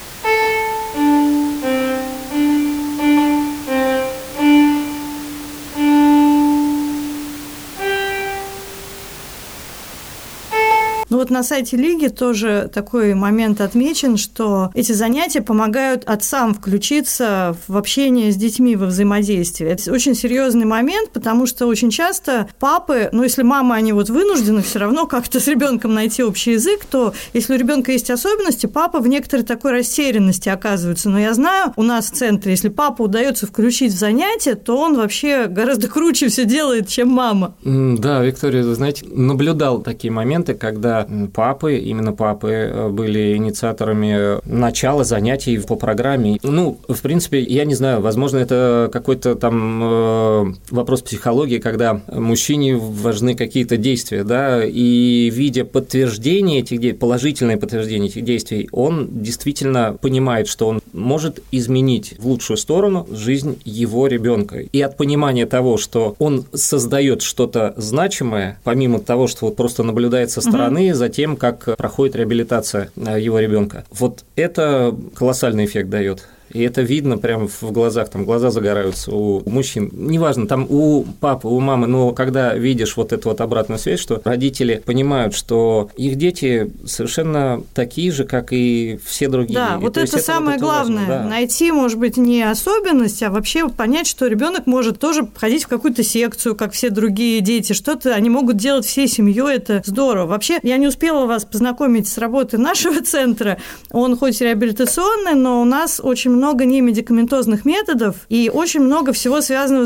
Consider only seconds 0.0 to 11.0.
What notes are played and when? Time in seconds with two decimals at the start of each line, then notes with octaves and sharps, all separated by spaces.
0.25 A4
0.94 D4
1.63 C4
2.31 D4
2.99 D4
3.68 C4
4.36 D4
5.73 D4
7.78 G4
10.52 A4